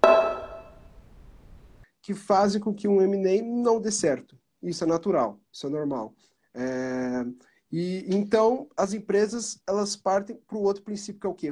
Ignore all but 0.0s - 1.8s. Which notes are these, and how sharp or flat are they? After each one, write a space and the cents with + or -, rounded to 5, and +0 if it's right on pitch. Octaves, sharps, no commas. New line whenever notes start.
E5 -5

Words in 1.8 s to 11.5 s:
que fazem com que um M&A não dê certo. Isso é natural, isso é normal. É, e então as empresas elas partem para o outro princípio que é o quê?